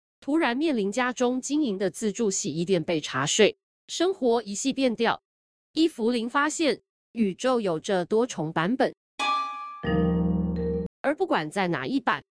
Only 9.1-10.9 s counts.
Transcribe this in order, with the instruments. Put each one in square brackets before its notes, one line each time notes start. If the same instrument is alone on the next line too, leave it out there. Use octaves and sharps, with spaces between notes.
[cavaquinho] G#5 D6
[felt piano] D#1 D#3 A#3 [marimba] F3 G3 D#4
[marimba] A#4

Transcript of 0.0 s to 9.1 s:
突然面临家中经营的自助洗衣店被查税，生活一系变调。伊芙琳发现宇宙有着多重版本，